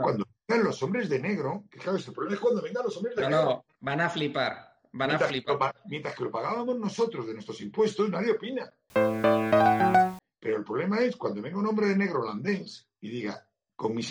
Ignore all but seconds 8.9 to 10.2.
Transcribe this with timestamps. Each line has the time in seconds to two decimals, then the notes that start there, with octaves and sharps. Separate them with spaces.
8.96 A2 C5
9.24 A2 D5
9.52 A2 D#5
9.60 G5
9.66 F#5
9.80 F#3 G5
9.94 F#5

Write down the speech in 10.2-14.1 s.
Pero el problema es cuando venga un hombre de negro holandés y diga, con mis